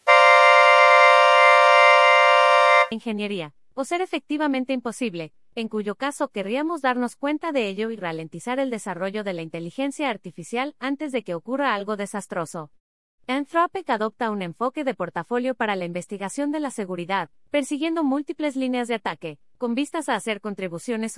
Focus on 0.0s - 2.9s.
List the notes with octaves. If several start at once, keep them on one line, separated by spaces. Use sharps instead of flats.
C5 D5 F5 A#5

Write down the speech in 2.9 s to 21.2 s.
ingeniería, o ser efectivamente imposible, en cuyo caso querríamos darnos cuenta de ello y ralentizar el desarrollo de la inteligencia artificial antes de que ocurra algo desastroso. Anthropic adopta un enfoque de portafolio para la investigación de la seguridad, persiguiendo múltiples líneas de ataque, con vistas a hacer contribuciones